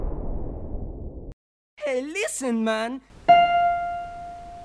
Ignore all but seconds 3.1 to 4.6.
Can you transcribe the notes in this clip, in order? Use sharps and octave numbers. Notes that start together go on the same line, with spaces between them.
F5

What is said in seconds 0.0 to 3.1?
Hey, listen, man.